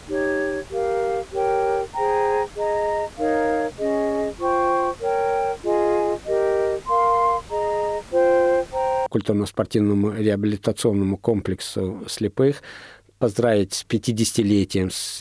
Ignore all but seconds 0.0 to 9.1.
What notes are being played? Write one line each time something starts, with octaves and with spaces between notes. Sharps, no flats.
D#4 G4 C#5
G4 A#4 F5
G4 A#4 C#5 G5
G#4 C5 G5 A#5
G#4 D#5 A#5
D#4 A#4 C#5 F5
C#4 G#4 D#5
F4 C5 G5 C#6
A#4 C#5 G5
F4 G#4 D#5 G#5
G4 A#4 D#5
A#4 F5 C6
G#4 D#5 A#5
F4 C5 G5
C5 G5 A#5